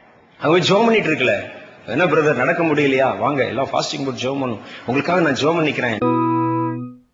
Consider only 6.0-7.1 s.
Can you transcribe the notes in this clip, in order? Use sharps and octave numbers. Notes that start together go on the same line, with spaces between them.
B2 B3 E4 D#6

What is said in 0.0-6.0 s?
அவங்க ஜோம் பண்ணிட்டு இருக்கல. என்ன பிரதர் நடக்க முடியலையா? வாங்க எல்லாம் ஃபாஸ்டிங் போட்டு ஜோம் பண்ணும் உங்களுக்காக நான் ஜோம் பண்ணிக்கிறேன்.